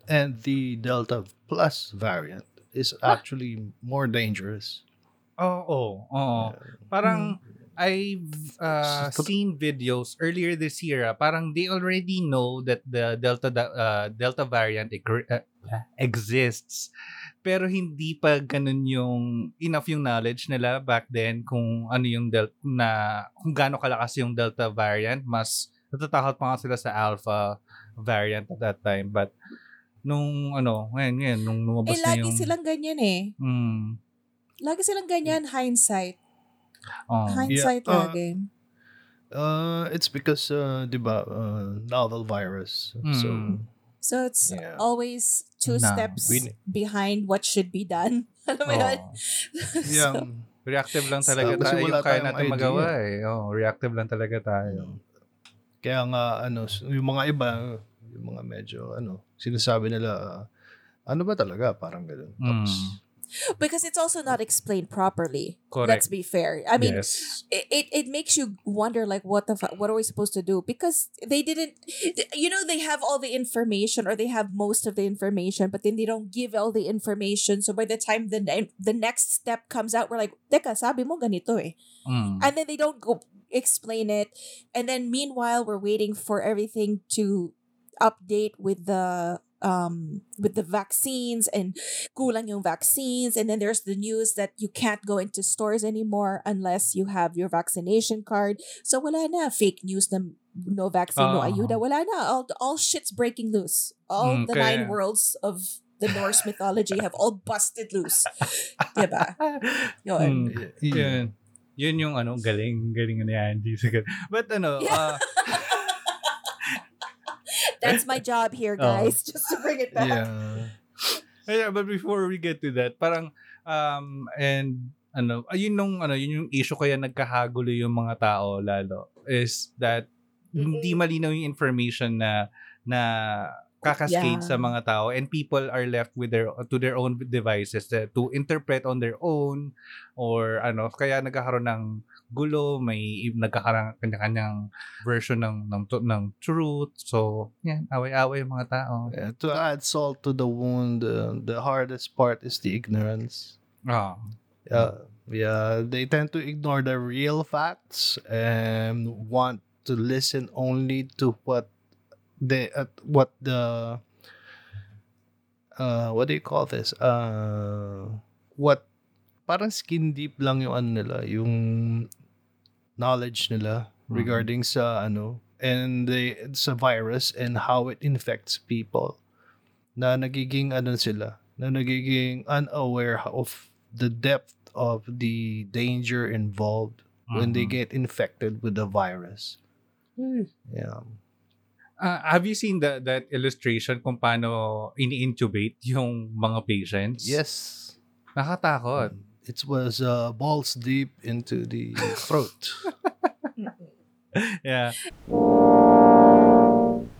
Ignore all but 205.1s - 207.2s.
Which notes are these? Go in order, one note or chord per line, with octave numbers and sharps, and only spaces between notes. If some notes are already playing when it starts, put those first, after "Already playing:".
A#1 A2 G3 A#3 D4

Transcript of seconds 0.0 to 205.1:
and the Delta Plus variant is actually more dangerous. Oo. Oo. Parang, Hmm. I've uh, seen videos earlier this year. ah, parang they already know that the Delta da- uh, Delta variant egr- uh, exists. Pero hindi pa ganun yung enough yung knowledge nila back then kung ano yung Delta na kung gaano kalakas yung Delta variant. Mas natatakot pa nga sila sa Alpha variant at that time. But nung ano, ngayon, ngayon, nung lumabas eh, na lagi yung... silang ganyan eh. Mm, Lagi silang ganyan, hindsight. oh. Hindsight Yeah, uh, lagi. Uh, it's because, uh, di ba, uh, novel virus. Mm. So it's Yeah. always two Na, steps we- behind what should be done. Alam mo yun? Oh. yeah, So, Reactive lang talaga So, tayo yung kaya natin idea. magawa eh. Oh, reactive lang talaga tayo. kaya nga, ano, yung mga iba, yung mga medyo, ano, sinasabi nila, uh, ano ba talaga? Parang. Tapos, Mm. Because it's also not explained properly. Correct. Let's be fair. I mean, yes. it, it, it makes you wonder like what the fu- what are we supposed to do because they didn't you know they have all the information or they have most of the information but then they don't give all the information so by the time the ne- the next step comes out we're like teka sabi mo ganito eh Mm. and then they don't go explain it and then meanwhile we're waiting for everything to update with the um with the vaccines and kulang yung vaccines and then there's the news that you can't go into stores anymore unless you have your vaccination card so wala na fake news na no vaccine no Ah. ayuda wala na all all shit's breaking loose all Mm, the nine worlds of the Norse mythology have all busted loose diba yun Mm. y- Yun. Yun yung ano, galing, galing ni Angie. Sige. But ano, uh, Yeah. that's my job here Oh. guys just to bring it back yeah. yeah, but before we get to that, parang, um, and, ano, ayun nung, ano, yun yung issue kaya nagkahagulo yung mga tao lalo, is that, hindi Mm-mm. malinaw yung information na, na, kakascade Yeah. sa mga tao and people are left with their to their own devices to, to interpret on their own or ano kaya nagkakaroon ng gulo may nagkakaroon ng kanya-kanyang version ng ng ng truth so yan away-away yung mga tao Yeah, to add salt to the wound, uh, the hardest part is the ignorance. ah Yeah, yeah, they tend to ignore the real facts and want to listen only to what they uh, what the uh what do you call this? Uh what parang skin deep lang yung ano nila, yung knowledge nila Mhm. regarding sa ano and the sa virus and how it infects people na nagiging ano sila na nagiging unaware of the depth of the danger involved when they Mhm. get infected with the virus Yeah. Uh, have you seen the, that illustration kung paano ini-intubate yung mga patients? Yes. Nakatakot. It was uh, balls deep into the throat. yeah.